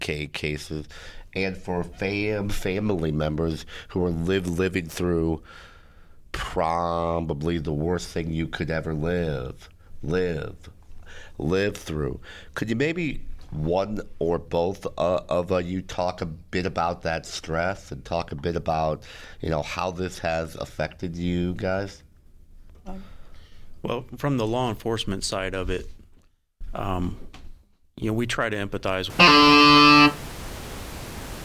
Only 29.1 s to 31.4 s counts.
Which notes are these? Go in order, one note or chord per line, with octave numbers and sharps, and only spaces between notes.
F3
D3